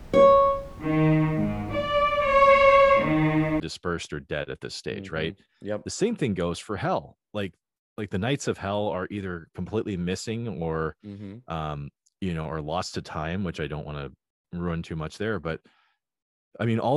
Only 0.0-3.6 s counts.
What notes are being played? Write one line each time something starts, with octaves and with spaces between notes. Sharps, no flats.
C#5
D#3
G#2
D5
C#5
D#3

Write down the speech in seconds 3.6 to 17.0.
dispersed or dead at this stage, Mhm. right? Yep. The same thing goes for hell. Like like the knights of hell are either completely missing or hmm um, you know, or lost to time, which I don't want to ruin too much there. But I mean, all